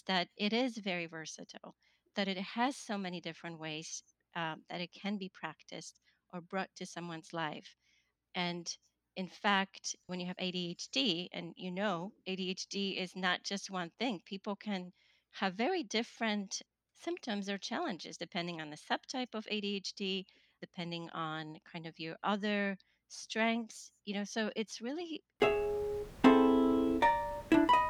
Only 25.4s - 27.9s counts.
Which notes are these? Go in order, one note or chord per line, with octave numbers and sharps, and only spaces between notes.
G#4 C#5 E5
C4 E4 G#4 A4 C5
D5 A#5
D4 E4
D#5 B5